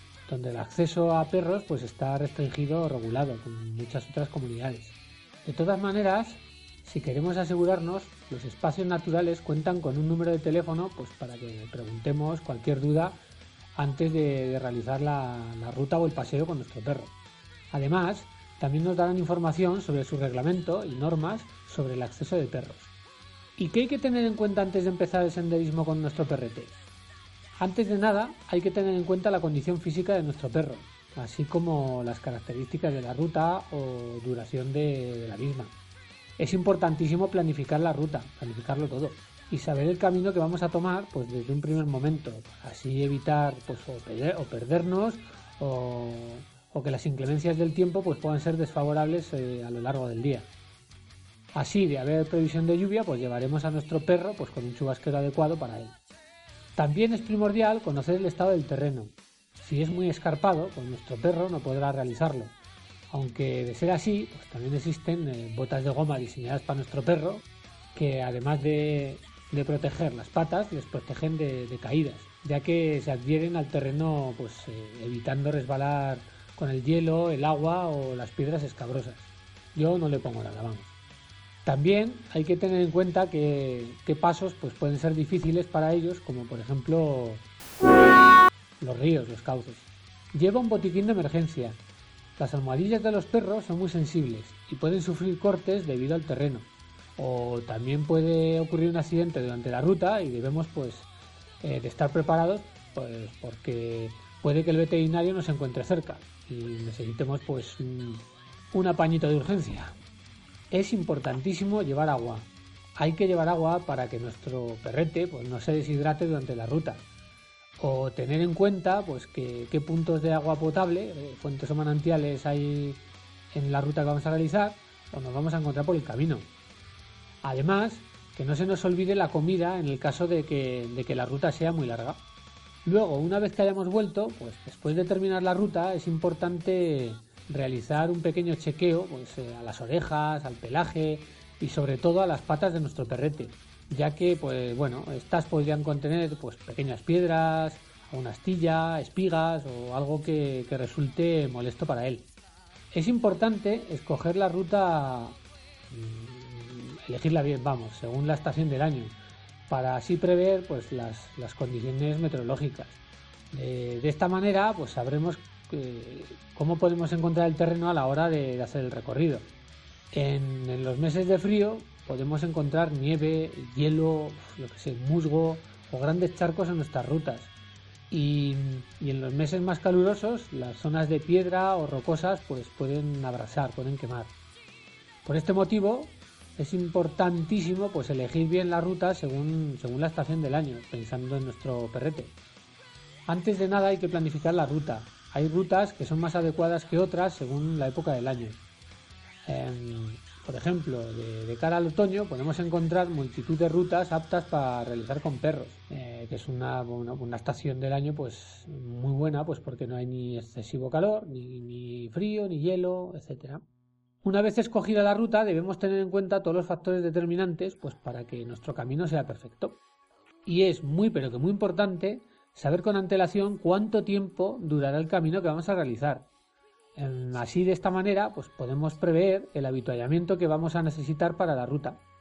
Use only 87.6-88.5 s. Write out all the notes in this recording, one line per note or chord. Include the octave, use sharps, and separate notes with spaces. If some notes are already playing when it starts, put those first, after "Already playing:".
C2 A#2 F#4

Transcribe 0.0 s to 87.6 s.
donde el acceso a perros pues, está restringido o regulado, como en muchas otras comunidades. De todas maneras, si queremos asegurarnos, los espacios naturales cuentan con un número de teléfono pues, para que preguntemos cualquier duda antes de, realizar la, la ruta o el paseo con nuestro perro. Además, también nos darán información sobre su reglamento y normas sobre el acceso de perros. ¿Y qué hay que tener en cuenta antes de empezar el senderismo con nuestro perrete? Antes de nada, hay que tener en cuenta la condición física de nuestro perro, así como las características de la ruta o duración de la misma. Es importantísimo planificar la ruta, planificarlo todo y saber el camino que vamos a tomar pues desde un primer momento, así evitar pues o, perder- o perdernos o, que las inclemencias del tiempo pues puedan ser desfavorables eh, a lo largo del día. Así, de haber previsión de lluvia, pues llevaremos a nuestro perro pues con un chubasquero adecuado para él. También es primordial conocer el estado del terreno. Si es muy escarpado, pues nuestro perro no podrá realizarlo. Aunque de ser así, pues también existen eh, botas de goma diseñadas para nuestro perro, que además de, proteger las patas, les protegen de, de caídas, ya que se adhieren al terreno pues eh, evitando resbalar con el hielo, el agua o las piedras escabrosas. Yo no le pongo nada, vamos. También hay que tener en cuenta que, que pasos pues, pueden ser difíciles para ellos, como por ejemplo